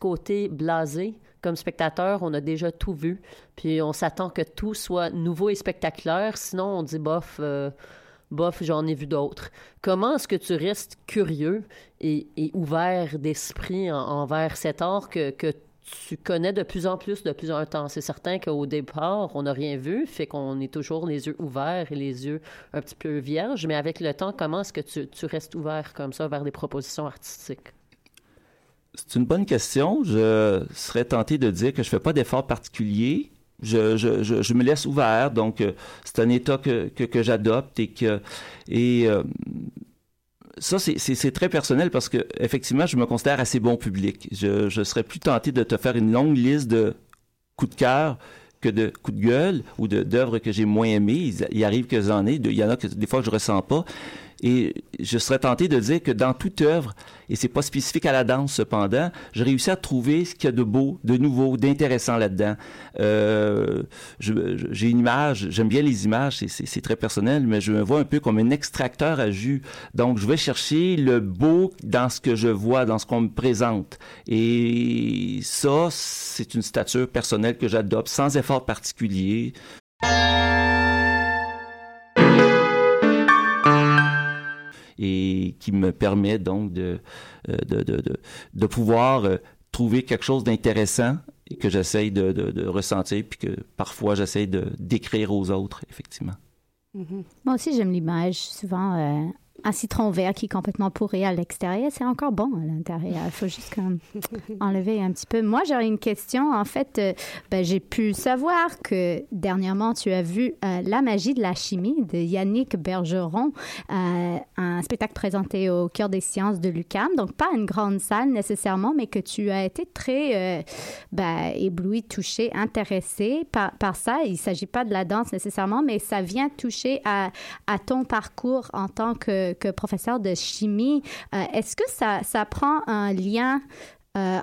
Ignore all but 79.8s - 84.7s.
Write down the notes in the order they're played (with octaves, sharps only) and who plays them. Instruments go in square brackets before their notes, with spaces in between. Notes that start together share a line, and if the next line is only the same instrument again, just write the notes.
[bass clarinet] E2 [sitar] A#3 [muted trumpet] A5
[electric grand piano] C#3 E3 F3 A#3 B4
G#4 B4
A3 D4
C#6 D6 G6 A6
D3 D6
G6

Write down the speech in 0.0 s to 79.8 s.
côté blasé comme spectateur, on a déjà tout vu, puis on s'attend que tout soit nouveau et spectaculaire. Sinon, on dit bof. Euh, bof, j'en ai vu d'autres. Comment est-ce que tu restes curieux et, ouvert d'esprit en, envers cet art que, tu connais de plus en plus depuis un temps? C'est certain qu'au départ, on n'a rien vu, fait qu'on est toujours les yeux ouverts et les yeux un petit peu vierges, mais avec le temps, comment est-ce que tu, tu restes ouvert comme ça vers des propositions artistiques? C'est une bonne question. Je serais tenté de dire que je fais pas d'effort particulier. Je, je, je, je, me laisse ouvert, donc euh, c'est un état que, que, que j'adopte et que et euh, ça c'est très personnel parce que effectivement je me considère assez bon public. Je, je serais plus tenté de te faire une longue liste de coups de cœur que de coups de gueule ou d'œuvres que j'ai moins aimées. Il, il arrive que j'en ai, il y en a que des fois que je ressens pas. Et je serais tenté de dire que dans toute œuvre, et c'est pas spécifique à la danse cependant, j'ai réussi à trouver ce qu'il y a de beau, de nouveau, d'intéressant là-dedans. Euh, j'ai une image, j'aime bien les images, c'est très personnel, mais je me vois un peu comme un extracteur à jus. Donc, je vais chercher le beau dans ce que je vois, dans ce qu'on me présente. Et ça, c'est une stature personnelle que j'adopte sans effort particulier